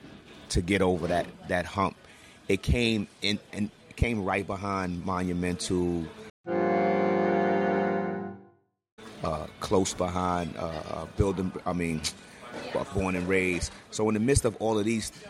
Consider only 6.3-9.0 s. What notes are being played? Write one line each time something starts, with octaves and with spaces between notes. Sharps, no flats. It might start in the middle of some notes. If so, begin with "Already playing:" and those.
G2 A#2 C#3 F3 F4 F#5